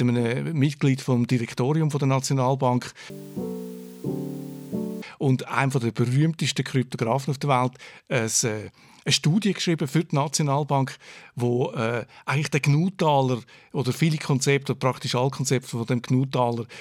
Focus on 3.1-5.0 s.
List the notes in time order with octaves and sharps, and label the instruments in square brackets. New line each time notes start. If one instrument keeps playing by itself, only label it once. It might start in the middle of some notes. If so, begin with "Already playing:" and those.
Already playing: [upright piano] D3 G3 D4
F#3 B3 F#4 A4
D3 F#3 C4 G4
F#3 A3 D4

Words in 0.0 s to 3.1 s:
einem Mitglied vom Direktorium der Nationalbank